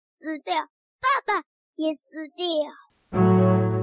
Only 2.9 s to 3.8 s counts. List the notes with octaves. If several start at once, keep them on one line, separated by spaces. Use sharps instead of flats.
A2 F#3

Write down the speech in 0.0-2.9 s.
撕掉，爸爸也撕掉。